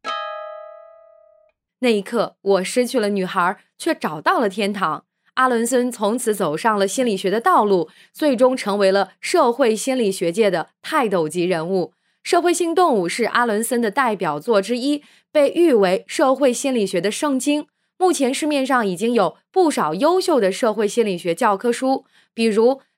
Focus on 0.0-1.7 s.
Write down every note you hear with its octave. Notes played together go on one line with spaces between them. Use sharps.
D#5 E5 G#5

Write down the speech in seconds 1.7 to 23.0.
那一刻，我失去了女孩，却找到了天堂。”阿伦森从此走上了心理学的道路，最终成为了社会心理学界的泰斗级人物。《社会性动物》是阿伦森的代表作之一，被誉为社会心理学的圣经。目前市面上已经有不少优秀的社会心理学教科书，比如。